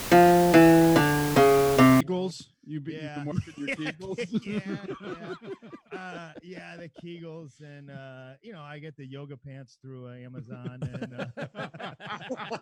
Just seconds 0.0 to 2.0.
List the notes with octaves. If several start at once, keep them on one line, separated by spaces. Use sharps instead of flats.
F3
E3
D3
C#3
C3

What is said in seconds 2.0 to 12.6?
in the world. Kegels. You be, Yeah. you been working your Kegels. yeah, yeah. Uh, yeah, the Kegels, and uh, you know, I get the yoga pants through uh, Amazon, and uh,